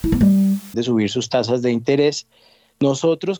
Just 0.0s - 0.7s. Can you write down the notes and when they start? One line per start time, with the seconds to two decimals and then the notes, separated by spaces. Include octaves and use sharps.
0.04 E4
0.12 B3
0.21 G3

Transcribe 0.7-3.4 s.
de subir sus tasas de interés. Nosotros